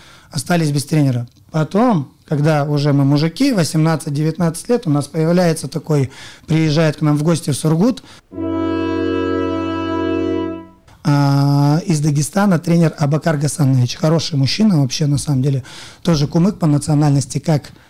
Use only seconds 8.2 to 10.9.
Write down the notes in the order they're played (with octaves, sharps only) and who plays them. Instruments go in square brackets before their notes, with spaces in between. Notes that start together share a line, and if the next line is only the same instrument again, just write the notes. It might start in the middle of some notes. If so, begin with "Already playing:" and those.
[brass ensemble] F#2 E4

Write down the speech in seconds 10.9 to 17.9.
а, из Дагестана тренер Абакар Гасанович. Хороший мужчина вообще, на самом деле. Тоже кумык по национальности, как